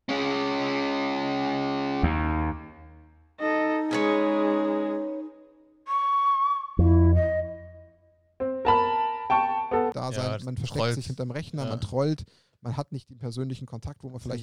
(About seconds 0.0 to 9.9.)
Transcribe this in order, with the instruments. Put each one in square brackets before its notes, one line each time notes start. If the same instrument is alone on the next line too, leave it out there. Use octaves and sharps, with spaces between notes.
[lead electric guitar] G#3 C#4
[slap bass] D#2
[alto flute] D#4 [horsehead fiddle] A4 D#5
[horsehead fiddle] G#3 G#4 [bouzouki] C#4 B4 C#5
[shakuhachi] C#6
[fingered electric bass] F2 [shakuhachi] E4
[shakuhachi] D#5
[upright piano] C4
A#4 A5 B5
G5 A5 C#6
B3 A4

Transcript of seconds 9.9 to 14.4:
da sein. Ja, man versteckt trollt. sich hinterm Rechner, ja. man trollt man hat nicht den persönlichen Kontakt, wo man vielleicht.